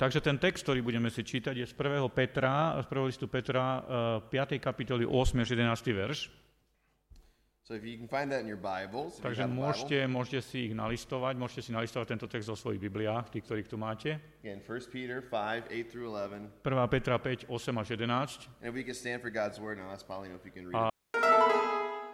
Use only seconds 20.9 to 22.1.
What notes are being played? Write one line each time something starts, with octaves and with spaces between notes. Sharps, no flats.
A#4
E5
A4
B5
G#4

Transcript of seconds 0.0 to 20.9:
Takže ten text, ktorý budeme si čítať, je z 1. Petra, z 1. listu Petra, uh, 5. kapitoly 8 až 11. verš. So if you can find that in your Bibles, Takže môžete, môžete si ich nalistovať, môžete si nalistovať tento text vo svojich Bibliách, tí, ktorí tu máte. Again, 1 Peter 5, 8 through 11. 1. Petra 5, 8 až 11. And if we can stand for God's word, now Paulino if you can read it